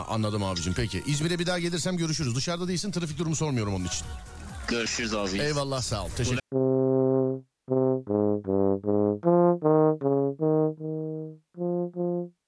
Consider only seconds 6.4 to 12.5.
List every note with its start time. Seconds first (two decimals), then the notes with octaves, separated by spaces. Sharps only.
6.53 C3
7.69 C3
8.08 G#2
8.46 G2
8.85 G#2
9.24 F3
9.63 D#3
10.02 C#3
10.40 D#3
10.80 D#3
11.57 F3
11.96 F3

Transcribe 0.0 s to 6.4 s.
anladım abicim peki. İzmir'e bir daha gelirsem görüşürüz. Dışarıda değilsin trafik durumu sormuyorum onun için. Görüşürüz abi. Eyvallah sağ ol. Teşekkür